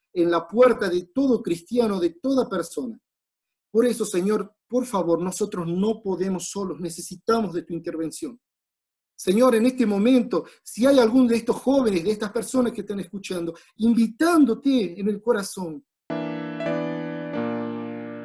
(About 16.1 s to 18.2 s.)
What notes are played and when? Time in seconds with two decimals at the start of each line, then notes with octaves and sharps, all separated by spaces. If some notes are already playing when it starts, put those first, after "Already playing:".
Already playing: E3 A#3 D4 E5
16.60 E5
16.66 E3 B3 D4 D5
17.33 A#2 A#3 D4 D5